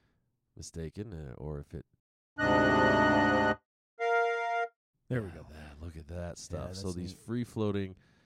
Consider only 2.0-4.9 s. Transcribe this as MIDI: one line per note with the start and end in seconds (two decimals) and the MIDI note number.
2.39 3.52 38
2.39 3.52 44
2.39 3.52 48
2.39 3.52 62
2.39 3.52 75
2.39 3.52 90
4.00 4.64 70
4.00 4.64 77